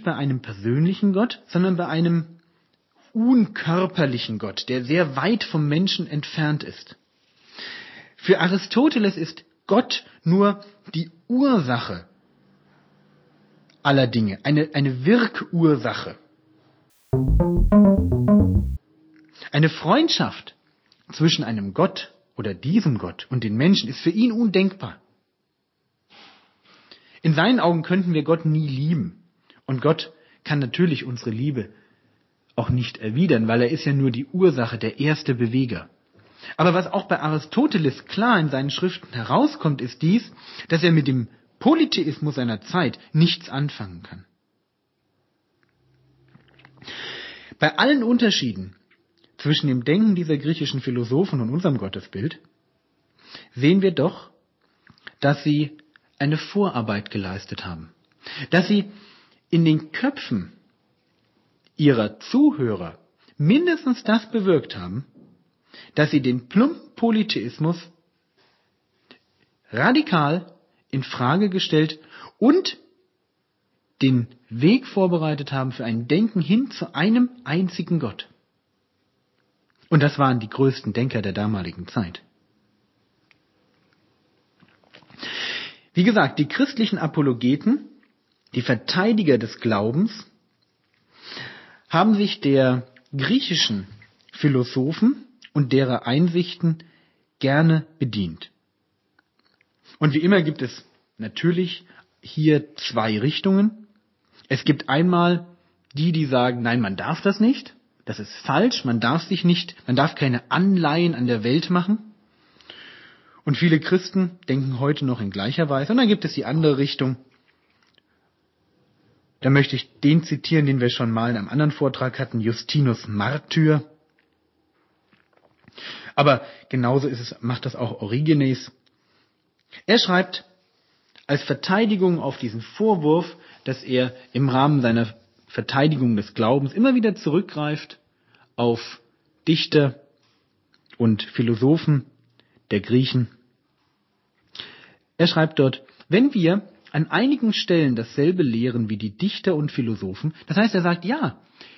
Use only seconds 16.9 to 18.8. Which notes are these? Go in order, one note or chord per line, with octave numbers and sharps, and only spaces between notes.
C3
A1
F3
E1
G#3
G3
F2
B2
G#3
F#2
C2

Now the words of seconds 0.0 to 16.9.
bei einem persönlichen Gott, sondern bei einem unkörperlichen Gott, der sehr weit vom Menschen entfernt ist. Für Aristoteles ist Gott nur die Ursache aller Dinge, eine, eine Wirkursache.